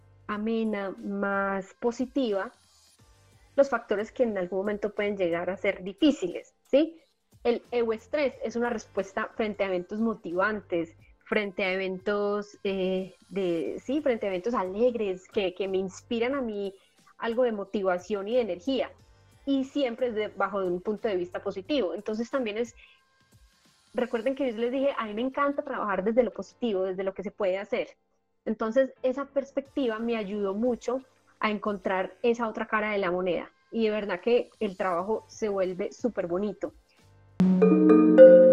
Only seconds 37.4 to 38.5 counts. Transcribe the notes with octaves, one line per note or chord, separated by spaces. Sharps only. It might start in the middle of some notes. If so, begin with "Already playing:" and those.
Already playing: F#3
F#3
A4
D#4
A#3 A4
F#3
C5
F#3